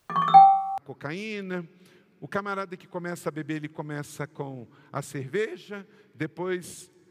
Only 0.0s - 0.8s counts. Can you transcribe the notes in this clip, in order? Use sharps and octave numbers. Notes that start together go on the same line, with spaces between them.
D6
C#6
D6
E6
G5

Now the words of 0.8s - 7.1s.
cocaína, o camarada que começa a beber, ele começa com a cerveja, depois